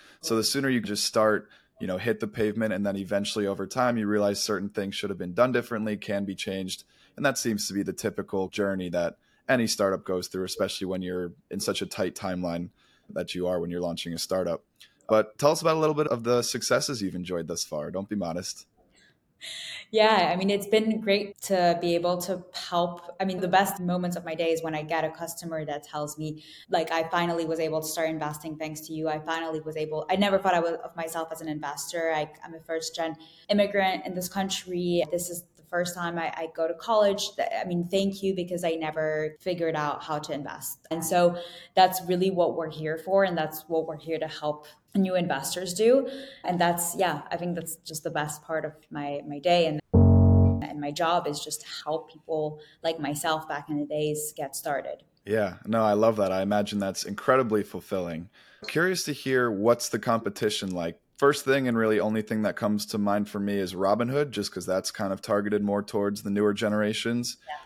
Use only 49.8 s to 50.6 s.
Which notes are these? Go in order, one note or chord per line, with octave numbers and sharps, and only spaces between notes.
F#1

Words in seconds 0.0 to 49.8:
So the sooner you just start, you know, hit the pavement and then eventually over time you realize certain things should have been done differently, can be changed. And that seems to be the typical journey that any startup goes through, especially when you're in such a tight timeline that you are when you're launching a startup. But tell us about a little bit of the successes you've enjoyed thus far. Don't be modest. Yeah, I mean, it's been great to be able to help. I mean, the best moments of my day is when I get a customer that tells me, like, I finally was able to start investing thanks to you. I finally was able, I never thought I was of myself as an investor. I, I'm a first gen immigrant in this country. This is first time I, I go to college. I mean, thank you because I never figured out how to invest. And so that's really what we're here for. And that's what we're here to help new investors do and that's yeah i think that's just the best part of my my day and,